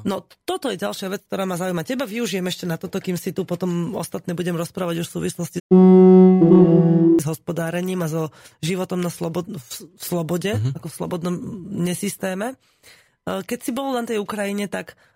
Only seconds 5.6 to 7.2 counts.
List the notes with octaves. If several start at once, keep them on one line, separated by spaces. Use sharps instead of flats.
F#3
E3
F#3
E3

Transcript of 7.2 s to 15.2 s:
s hospodárením a so životom na slobod, v slobode, uh-huh. ako v slobodnom nesystéme. E, keď si bol na tej Ukrajine, tak